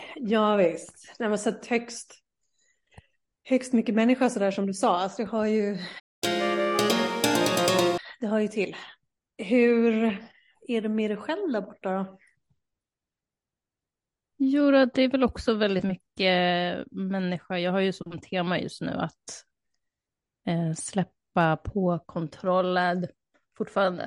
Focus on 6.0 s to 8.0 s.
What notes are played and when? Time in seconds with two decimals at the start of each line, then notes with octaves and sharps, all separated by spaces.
6.23 F3 G#3 F5
6.40 D5
6.58 D5
6.74 G#4
6.79 G#3
6.90 F#3 A#3 A#4
7.07 A#4
7.23 A#3 D4 G#5
7.35 F3 D#5
7.46 F#3
7.57 F3 F4
7.68 F#3
7.74 F3 F4